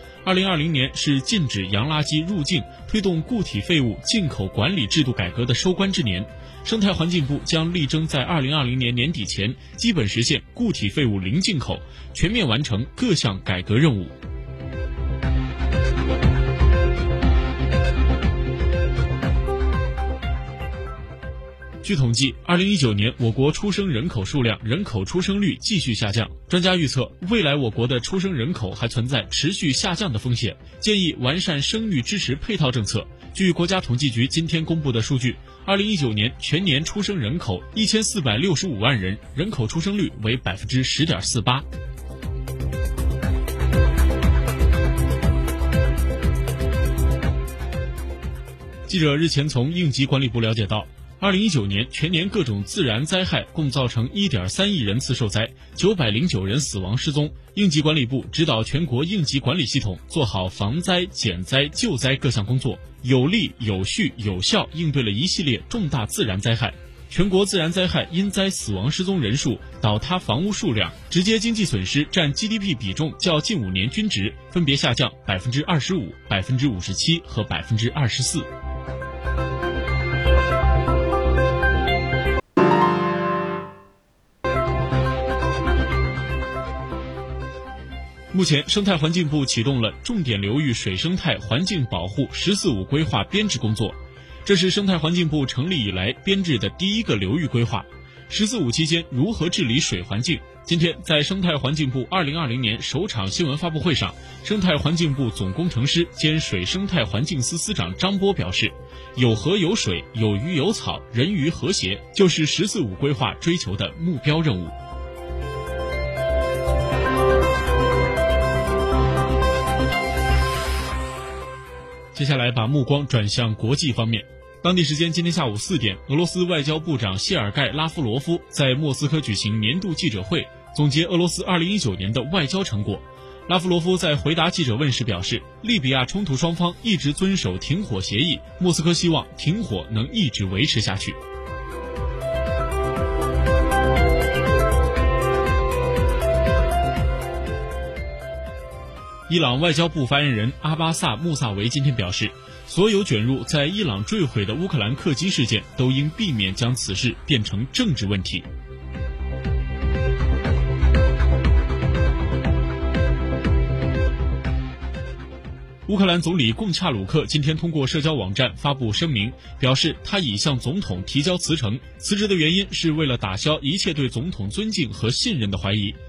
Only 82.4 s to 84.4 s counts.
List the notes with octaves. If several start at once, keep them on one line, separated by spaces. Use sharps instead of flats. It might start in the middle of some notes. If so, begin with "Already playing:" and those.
G2 D3 F3 C6
A#5
C6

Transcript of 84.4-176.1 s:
目前，生态环境部启动了重点流域水生态环境保护“十四五”规划编制工作，这是生态环境部成立以来编制的第一个流域规划。“十四五”期间如何治理水环境？今天，在生态环境部二零二零年首场新闻发布会上，生态环境部总工程师兼水生态环境司司长张波表示：“有河有水，有鱼有草，人鱼和谐，就是‘十四五’规划追求的目标任务。”接下来把目光转向国际方面。当地时间今天下午四点，俄罗斯外交部长谢尔盖·拉夫罗夫在莫斯科举行年度记者会，总结俄罗斯2019年的外交成果。拉夫罗夫在回答记者问时表示，利比亚冲突双方一直遵守停火协议，莫斯科希望停火能一直维持下去。伊朗外交部发言人阿巴萨·穆萨维今天表示，所有卷入在伊朗坠毁的乌克兰客机事件都应避免将此事变成政治问题。乌克兰总理贡恰鲁克今天通过社交网站发布声明，表示他已向总统提交辞呈，辞职的原因是为了打消一切对总统尊敬和信任的怀疑。